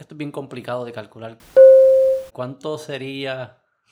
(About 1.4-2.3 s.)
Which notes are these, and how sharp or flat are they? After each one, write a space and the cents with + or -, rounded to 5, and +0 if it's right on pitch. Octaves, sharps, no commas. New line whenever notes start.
C5 +20